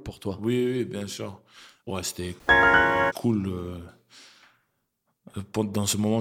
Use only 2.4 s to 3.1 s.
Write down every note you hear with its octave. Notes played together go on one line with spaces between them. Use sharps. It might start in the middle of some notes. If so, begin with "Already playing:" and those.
C#4 F4 A#4 C#5 G#6
F6
F#6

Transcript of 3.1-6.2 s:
cool euh, euh, dans ce moment